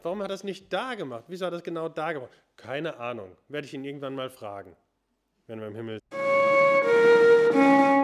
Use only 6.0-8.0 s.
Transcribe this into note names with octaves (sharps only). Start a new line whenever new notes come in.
C#5
A#4
C#4